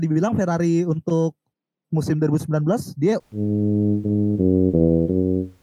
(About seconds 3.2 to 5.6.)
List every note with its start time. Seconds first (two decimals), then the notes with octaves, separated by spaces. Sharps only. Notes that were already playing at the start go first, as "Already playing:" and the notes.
3.34 G#2
4.04 G#2
4.39 F#2
4.73 E2
5.08 F#2